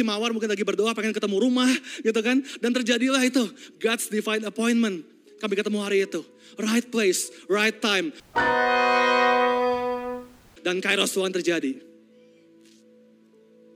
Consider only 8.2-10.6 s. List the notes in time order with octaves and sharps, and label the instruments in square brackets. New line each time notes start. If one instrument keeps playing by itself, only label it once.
[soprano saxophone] B3 [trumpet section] F#4 C5 D#5 [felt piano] A#5 F#6 A6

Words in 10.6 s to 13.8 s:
dan kairos Tuhan terjadi.